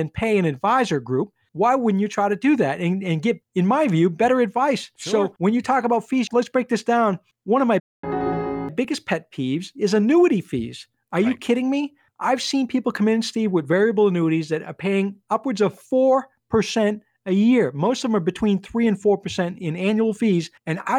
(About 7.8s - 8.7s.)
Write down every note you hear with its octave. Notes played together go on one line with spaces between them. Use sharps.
A1 G#4
F#4
G#4
F#4
A1 G#4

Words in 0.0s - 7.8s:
than pay an advisor group, why wouldn't you try to do that and, and get, in my view, better advice? Sure. So when you talk about fees, let's break this down. One of my